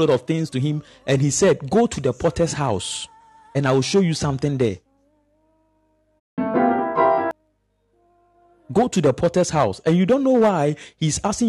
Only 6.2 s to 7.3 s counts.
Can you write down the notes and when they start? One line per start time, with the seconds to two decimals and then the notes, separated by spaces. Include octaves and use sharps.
6.38 A3
6.54 B3 E4 F4 G4
6.67 G4 A#4
6.78 E4
6.95 F4 G4 A#4 E5 B5 C6
7.17 E4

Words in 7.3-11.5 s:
Go to the potter's house, and you don't know why he's asking